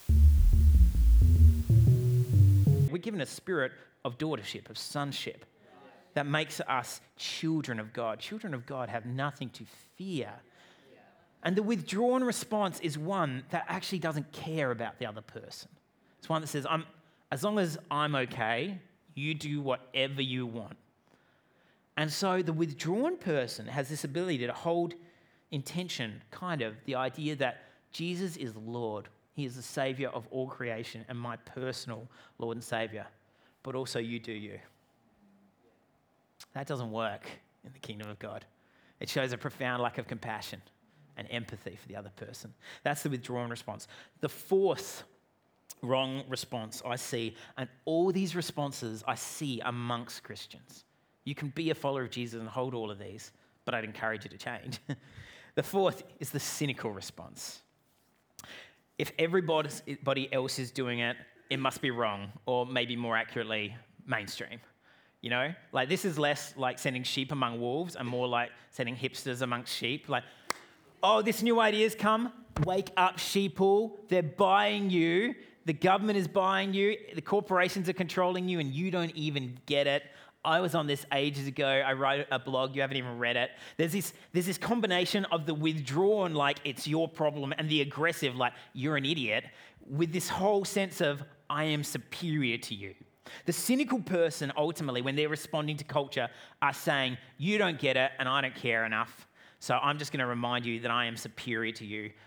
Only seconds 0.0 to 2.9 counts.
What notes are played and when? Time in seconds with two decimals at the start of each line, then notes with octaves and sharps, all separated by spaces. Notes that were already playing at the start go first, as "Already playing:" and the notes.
0.09 D2
0.38 E1
0.53 D2
0.75 A#1
0.95 A1
1.22 E2
1.36 D#2
1.70 A2
1.87 B2
2.33 G2
2.67 C#3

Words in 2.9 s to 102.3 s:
We're given a spirit of daughtership, of sonship, that makes us children of God. Children of God have nothing to fear. And the withdrawn response is one that actually doesn't care about the other person. It's one that says, I'm, as long as I'm okay, you do whatever you want. And so the withdrawn person has this ability to hold intention, kind of, the idea that Jesus is Lord. He is the Savior of all creation and my personal Lord and Savior. But also, you do you. That doesn't work in the kingdom of God. It shows a profound lack of compassion and empathy for the other person. That's the withdrawn response. The fourth wrong response I see, and all these responses I see amongst Christians. You can be a follower of Jesus and hold all of these, but I'd encourage you to change. the fourth is the cynical response if everybody else is doing it, it must be wrong, or maybe more accurately, mainstream. You know, like this is less like sending sheep among wolves and more like sending hipsters amongst sheep. Like, oh, this new idea's come. Wake up, sheeple. They're buying you. The government is buying you. The corporations are controlling you, and you don't even get it. I was on this ages ago. I wrote a blog. You haven't even read it. There's this, there's this combination of the withdrawn, like it's your problem, and the aggressive, like you're an idiot, with this whole sense of I am superior to you. The cynical person, ultimately, when they're responding to culture, are saying, You don't get it, and I don't care enough. So I'm just going to remind you that I am superior to you.